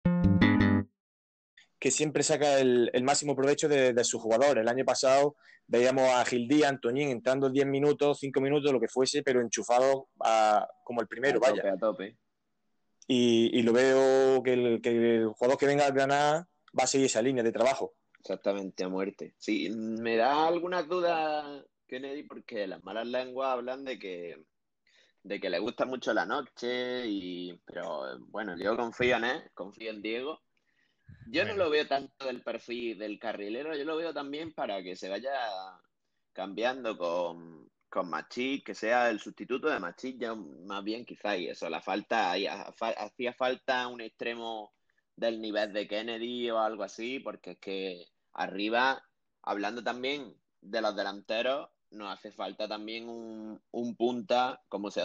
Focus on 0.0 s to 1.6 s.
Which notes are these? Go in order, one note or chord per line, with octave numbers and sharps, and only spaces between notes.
F3
G2
G#2 G#3 B3 D4
G2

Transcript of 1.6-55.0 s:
que siempre saca el, máximo provecho de, de, sus jugadores. El año pasado veíamos a Gildía, Antoñín entrando 10 minutos, 5 minutos, lo que fuese, pero enchufado como el primero, vaya. a tope. Y, lo veo que el, que el jugador que venga al Granada va a seguir esa línea de trabajo. Exactamente, a muerte. Sí, me da algunas dudas, Kennedy, porque las malas lenguas hablan de que de que le gusta mucho la noche, y pero bueno, yo confío en él, confío en Diego. Yo no lo veo tanto del perfil del carrilero, yo lo veo también para que se vaya cambiando con, con Machís, que sea el sustituto de Machís, ya más bien quizá, y eso, la falta, hacía falta un extremo del nivel de Kennedy o algo así, porque es que arriba, hablando también de los delanteros, nos hace falta también un, un punta, como se ha